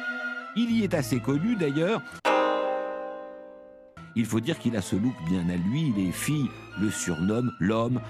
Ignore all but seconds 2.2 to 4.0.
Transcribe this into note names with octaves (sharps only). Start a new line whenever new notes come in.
D#3 G3 G#3 C4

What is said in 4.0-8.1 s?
il faut dire qu'il a ce look bien à lui, les filles le surnomment l'homme